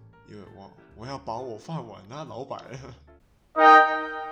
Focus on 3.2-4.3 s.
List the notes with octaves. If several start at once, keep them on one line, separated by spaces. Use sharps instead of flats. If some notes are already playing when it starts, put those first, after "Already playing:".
D#4 A#4 D#5 G5